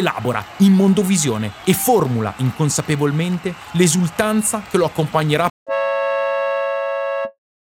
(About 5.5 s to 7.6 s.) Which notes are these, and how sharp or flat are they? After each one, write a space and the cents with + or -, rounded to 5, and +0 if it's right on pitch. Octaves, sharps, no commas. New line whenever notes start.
C#5 -10 E5 +0 A5 +40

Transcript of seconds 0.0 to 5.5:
elabora in mondovisione e formula inconsapevolmente l'esultanza che lo accompagnerà